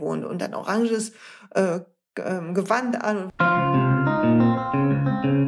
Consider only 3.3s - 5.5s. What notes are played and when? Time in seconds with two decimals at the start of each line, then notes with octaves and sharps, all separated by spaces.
3.40 F3 F4
3.57 C#2
3.74 C3
3.90 C#2
4.07 D#4
4.23 A#2
4.40 C4
4.57 C4
4.74 C#3
4.91 C#2
5.06 C4
5.24 C#3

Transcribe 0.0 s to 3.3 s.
wohnt und ein oranges äh, ähm, Gewand an und